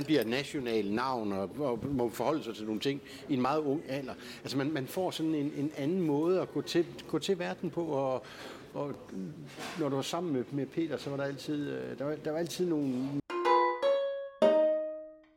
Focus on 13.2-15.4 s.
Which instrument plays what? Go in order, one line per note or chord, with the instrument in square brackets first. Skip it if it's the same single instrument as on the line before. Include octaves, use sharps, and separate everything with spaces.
[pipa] F4
F4 G#4 B4
C#5
[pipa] D#4 [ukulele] D#5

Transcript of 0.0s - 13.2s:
bliver et national navn og, og må forholde sig til nogle ting i en meget ung alder. Altså, man, man får sådan en, en anden måde at gå til, gå til verden på, og, og når du var sammen med, med Peter, så var der altid, øh, der var, der var altid nogle,